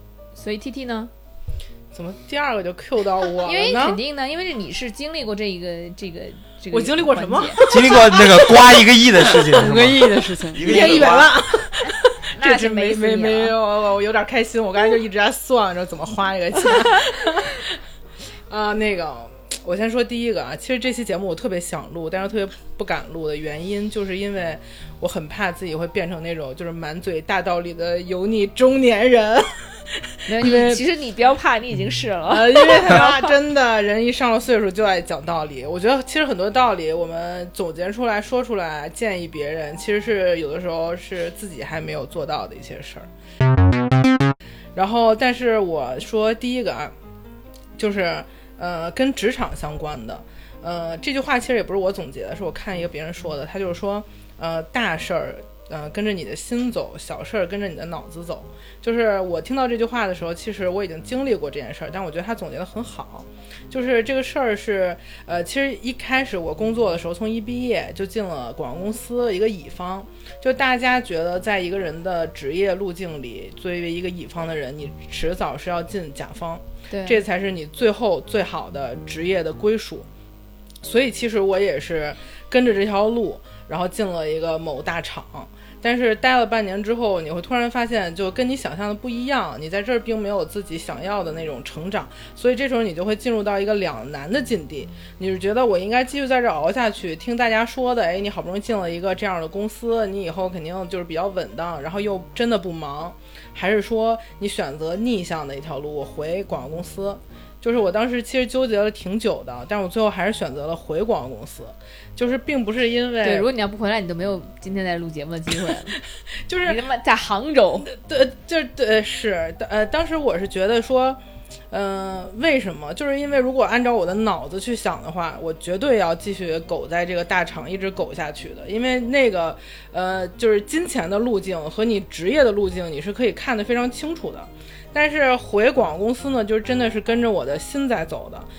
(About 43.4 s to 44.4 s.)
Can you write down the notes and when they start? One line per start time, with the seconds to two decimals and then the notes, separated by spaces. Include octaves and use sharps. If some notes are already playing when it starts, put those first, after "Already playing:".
43.41 C3
43.57 F#2
43.72 B2
43.91 C3
44.04 C4
44.20 C#3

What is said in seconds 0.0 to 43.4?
所以 T T 呢，怎么第二个就 Q 到我了因为？肯定呢，因为你是经历过这一个这个这个，我经历过什么？经历过那个刮一个亿的事情，五个亿的事情，一个亿一百万，这是这没没没有，我有点开心。我刚才就一直在算着怎么花这个钱。啊，那个，我先说第一个啊，其实这期节目我特别想录，但是特别不敢录的原因，就是因为我很怕自己会变成那种就是满嘴大道理的油腻中年人。没有因为你其实你不要怕，你已经是了。呃，因为 他妈真的人一上了岁数就爱讲道理。我觉得其实很多道理我们总结出来说出来建议别人，其实是有的时候是自己还没有做到的一些事儿。